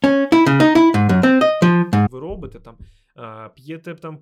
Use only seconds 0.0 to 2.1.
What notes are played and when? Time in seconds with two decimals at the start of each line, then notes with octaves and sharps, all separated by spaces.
0.04 C#4
0.32 E4
0.46 C#3
0.60 D#4
0.75 E4
0.94 G#2
1.09 F#2
1.23 C4
1.41 D#5
1.62 F3
1.93 G#2